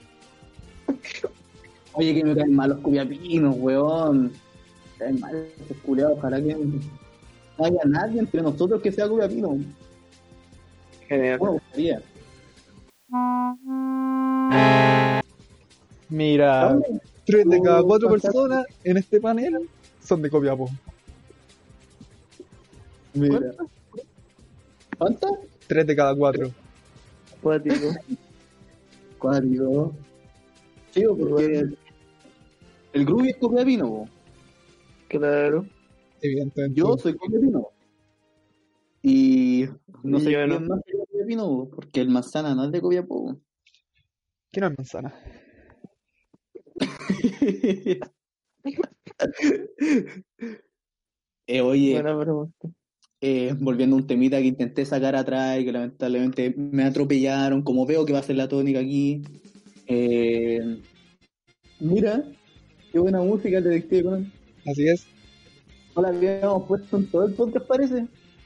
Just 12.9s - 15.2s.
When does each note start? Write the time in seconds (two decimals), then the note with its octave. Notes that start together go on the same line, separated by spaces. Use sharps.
13.12 B3
13.60 C4
14.52 C3 G#3 A3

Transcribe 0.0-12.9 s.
Oye, que me caen mal los cubiapinos, weón. Me caen mal esos culiados. Ojalá que no haya nadie entre nosotros que sea cubiapino. Genial. Bueno, me gustaría.